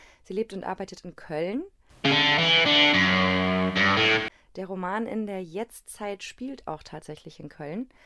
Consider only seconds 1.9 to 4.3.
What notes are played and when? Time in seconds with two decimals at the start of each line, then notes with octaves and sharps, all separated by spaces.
2.05 C#3
2.11 D3
2.38 E3
2.66 D3
2.94 F#2
3.76 G2
3.97 A2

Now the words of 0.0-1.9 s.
Sie lebt und arbeitet in Köln.